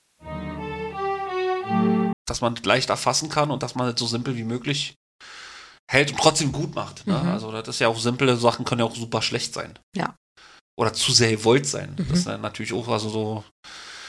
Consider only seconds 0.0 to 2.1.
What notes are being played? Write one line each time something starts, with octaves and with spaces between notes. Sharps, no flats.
D#2 D3 F#3 D#4
A4
G4
F#4
A2 F#3 A3 G4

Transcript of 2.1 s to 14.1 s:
dass man leicht erfassen kann und dass man das so simpel wie möglich hält und trotzdem gut macht. Ne? Mhm. Also das ist ja auch simple Sachen können ja auch super schlecht sein. Ja. Oder zu sehr gewollt sein. Mhm. Das ist natürlich auch, also so,